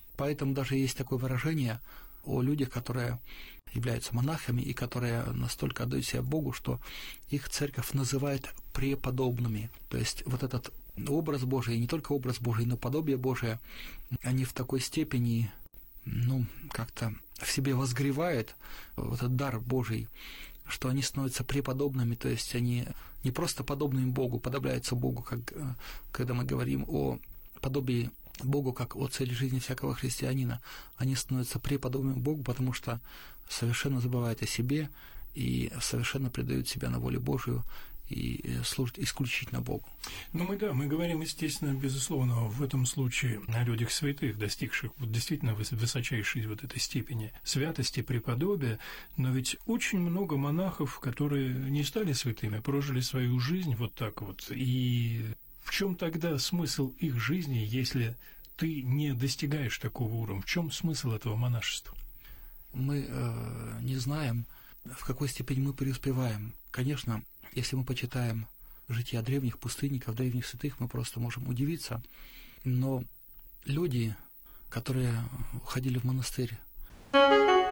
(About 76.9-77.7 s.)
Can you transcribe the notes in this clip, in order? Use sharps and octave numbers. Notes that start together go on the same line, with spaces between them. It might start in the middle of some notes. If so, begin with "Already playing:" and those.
C#4
G#4
F#4